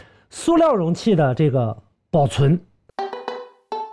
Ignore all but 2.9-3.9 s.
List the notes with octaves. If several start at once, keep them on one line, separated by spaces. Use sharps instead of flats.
G4
B4
B4
A4